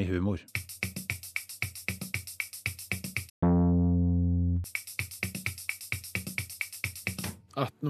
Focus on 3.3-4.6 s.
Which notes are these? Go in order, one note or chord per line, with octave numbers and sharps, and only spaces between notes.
F2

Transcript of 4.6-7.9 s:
18.